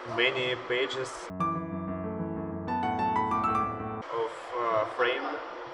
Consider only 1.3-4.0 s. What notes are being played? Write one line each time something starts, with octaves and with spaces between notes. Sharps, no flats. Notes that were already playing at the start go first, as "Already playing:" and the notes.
Already playing: F#2
E3 D6
E3
F#2
F#2
A3
E3
F#2
F#2
B3 A5
A2 F#5
F#3 A5
A2 B5
A2 D6
A2 E6
D6
A2
A2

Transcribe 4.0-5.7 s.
of uh, frame